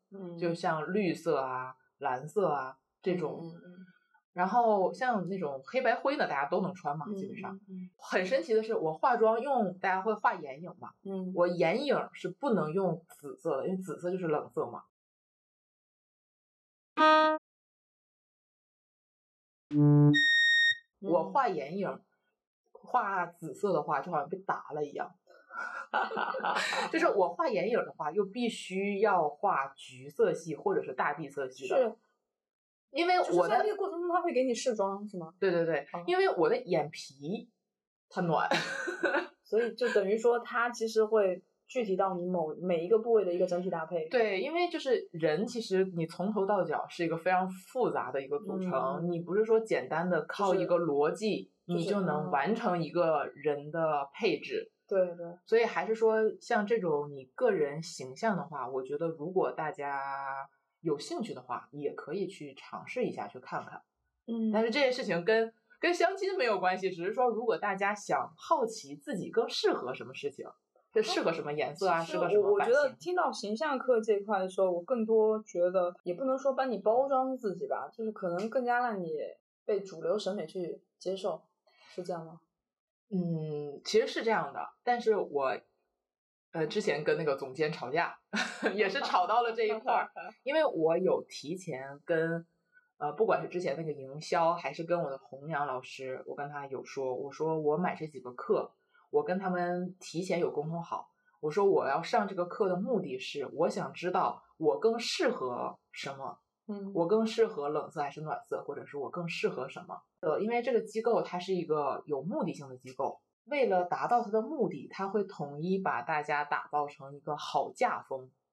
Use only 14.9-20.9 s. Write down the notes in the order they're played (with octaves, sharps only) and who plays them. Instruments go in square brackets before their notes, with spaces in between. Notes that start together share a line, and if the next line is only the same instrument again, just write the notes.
[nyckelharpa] D#4
[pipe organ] D3
A#6